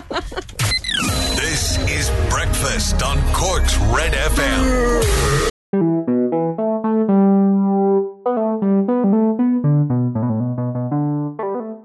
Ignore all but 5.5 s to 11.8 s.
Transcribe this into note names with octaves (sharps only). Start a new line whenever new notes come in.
G3
E3
B2
E3
A3
A3
G3
B3
A3
G3
B3
G3
A3
B3
D3
B2
A2
B2
A2
B2
B2
B2
D3
A3
G3
B3
A3